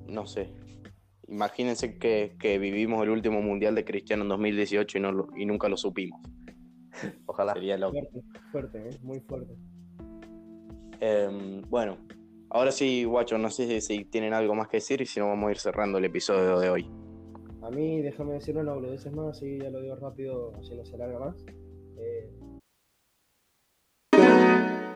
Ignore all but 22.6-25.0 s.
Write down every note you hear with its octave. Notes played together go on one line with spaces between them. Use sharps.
F#3 A3 B3 D#4